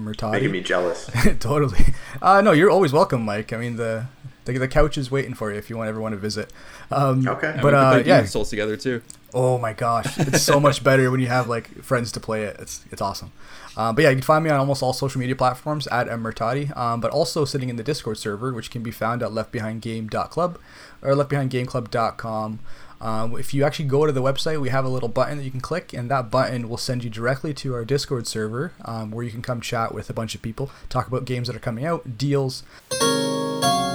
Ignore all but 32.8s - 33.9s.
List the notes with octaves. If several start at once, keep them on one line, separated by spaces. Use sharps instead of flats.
C5
C3 D#3 G#3 C4 A#4 C#5
C#2 C3 F#3 C#5 F5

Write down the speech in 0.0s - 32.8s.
Making me jealous. totally. Uh, no, you're always welcome, Mike. I mean, the, the the couch is waiting for you if you want ever want to visit. Um, Okay. But uh, yeah, Souls together too. Oh my gosh, it's so much better when you have like friends to play it. It's it's awesome. Um, but yeah, you can find me on almost all social media platforms at mmertati, um, but also sitting in the Discord server, which can be found at leftbehindgame.club or leftbehindgameclub.com. Um, if you actually go to the website, we have a little button that you can click, and that button will send you directly to our Discord server, um, where you can come chat with a bunch of people, talk about games that are coming out, deals,